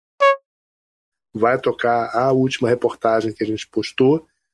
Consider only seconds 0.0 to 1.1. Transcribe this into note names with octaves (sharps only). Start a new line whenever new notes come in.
C#5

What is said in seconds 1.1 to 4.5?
vai tocar a última reportagem que a gente postou